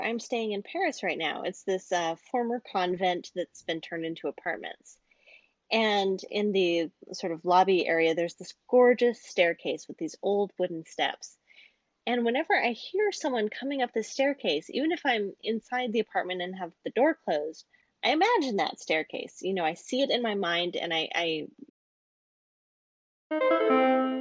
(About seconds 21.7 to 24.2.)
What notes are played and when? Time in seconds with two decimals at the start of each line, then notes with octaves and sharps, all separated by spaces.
23.31 D#4
23.41 C5
23.51 E4
23.60 A4
23.70 C4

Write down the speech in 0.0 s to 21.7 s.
I'm staying in Paris right now. It's this uh, former convent that's been turned into apartments. And in the sort of lobby area, there's this gorgeous staircase with these old wooden steps. And whenever I hear someone coming up the staircase, even if I'm inside the apartment and have the door closed, I imagine that staircase. You know, I see it in my mind and I, I